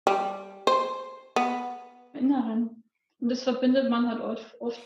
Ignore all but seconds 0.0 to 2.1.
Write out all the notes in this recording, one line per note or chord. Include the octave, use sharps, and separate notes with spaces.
G3
C5
B3